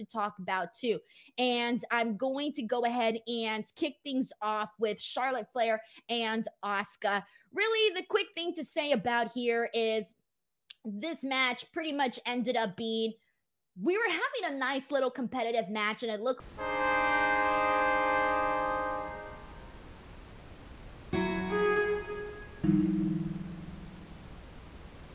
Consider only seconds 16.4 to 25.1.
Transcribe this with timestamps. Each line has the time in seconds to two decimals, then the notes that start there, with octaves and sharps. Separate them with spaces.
16.59 D4 D#4 G#4 C5
21.13 F#3 E4 F#4
21.50 G#4
22.64 D#3 F3 G3 D#4 E4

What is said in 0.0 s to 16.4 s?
to talk about too. And I'm going to go ahead and kick things off with Charlotte Flair and Asuka. Really, the quick thing to say about here is this match pretty much ended up being we were having a nice little competitive match and it looked